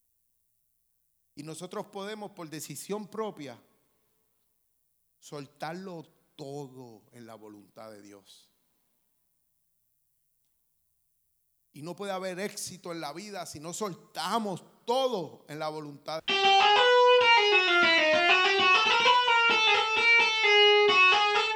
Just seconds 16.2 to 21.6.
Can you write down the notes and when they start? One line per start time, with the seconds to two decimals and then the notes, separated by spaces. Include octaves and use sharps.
16.30 G4
16.45 G4
16.60 G#4
16.76 B4
17.21 A#4
17.37 G#4
17.52 F#4
17.68 F4
17.83 E4
17.98 D#4
18.13 F4
18.29 F#4
18.44 G4
18.59 F#4
18.75 A4
18.86 A4
18.90 A#4
19.01 A#4
19.05 B4
19.28 A#4
19.51 A4
19.68 G#4
19.74 A4
19.97 A#4
20.20 A4
20.44 G#4
20.89 F#4
21.12 G#4
21.35 A4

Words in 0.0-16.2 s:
Y nosotros podemos por decisión propia soltarlo todo en la voluntad de Dios. Y no puede haber éxito en la vida si no soltamos todo en la voluntad